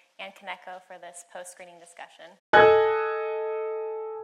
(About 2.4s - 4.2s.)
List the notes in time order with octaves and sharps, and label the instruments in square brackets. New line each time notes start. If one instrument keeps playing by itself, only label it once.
[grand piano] A4 D#5 G#5 A5 F#6 G#6